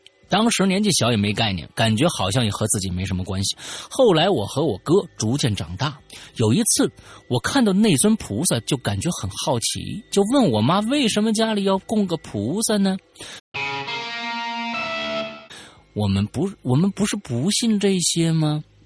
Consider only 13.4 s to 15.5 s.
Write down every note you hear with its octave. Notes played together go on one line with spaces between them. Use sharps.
C#3
A#3
D2 E5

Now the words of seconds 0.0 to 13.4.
当时年纪小也没概念，感觉好像也和自己没什么关系。后来我和我哥逐渐长大，有一次我看到那尊菩萨，就感觉很好奇，就问我妈为什么家里要供个菩萨呢？